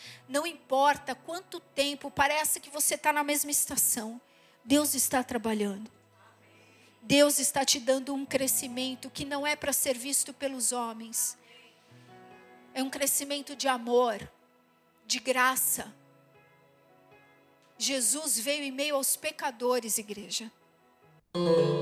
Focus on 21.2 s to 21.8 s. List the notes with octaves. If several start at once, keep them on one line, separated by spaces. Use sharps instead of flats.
F3
E3
D3